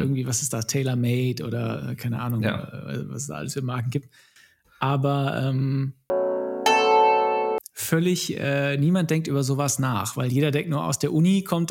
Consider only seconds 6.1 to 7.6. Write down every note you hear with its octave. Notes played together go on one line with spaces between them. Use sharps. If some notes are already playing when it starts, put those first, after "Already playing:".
Already playing: B2 F#3 A3 C#4
B2 F#3 A3 C4 A4